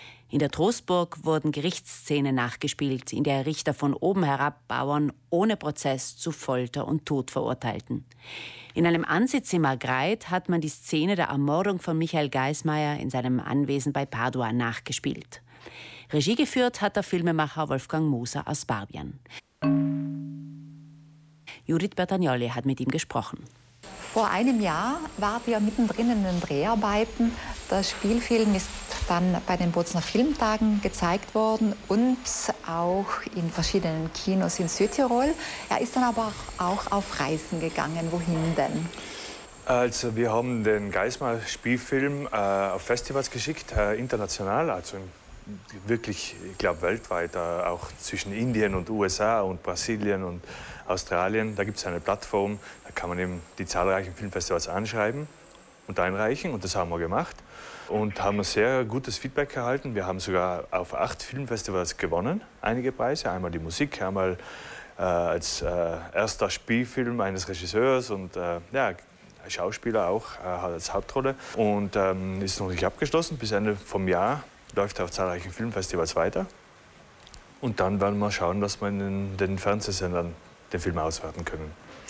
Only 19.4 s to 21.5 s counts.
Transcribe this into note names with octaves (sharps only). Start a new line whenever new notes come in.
D#3 C#4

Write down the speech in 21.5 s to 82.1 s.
Judith Bertagnoli hat mit ihm gesprochen. Vor einem Jahr war wir mittendrin in den Dreharbeiten. Der Spielfilm ist dann bei den Bozner Filmtagen gezeigt worden und auch in verschiedenen Kinos in Südtirol. Er ist dann aber auch auf Reisen gegangen. Wohin denn? Also wir haben den Geismar-Spielfilm äh, auf Festivals geschickt, äh, international, also wirklich, ich glaube weltweit, äh, auch zwischen Indien und USA und Brasilien und Australien. Da gibt es eine Plattform, da kann man eben die zahlreichen Filmfestivals anschreiben und einreichen. Und das haben wir gemacht und haben ein sehr gutes Feedback erhalten. Wir haben sogar auf acht Filmfestivals gewonnen, einige Preise. Einmal die Musik, einmal äh, als äh, erster Spielfilm eines Regisseurs und äh, ja, Schauspieler auch äh, als Hauptrolle. Und ähm, ist noch nicht abgeschlossen. Bis Ende vom Jahr läuft er auf zahlreichen Filmfestivals weiter. Und dann werden wir schauen, dass wir in den Fernsehsendern den Film auswerten können.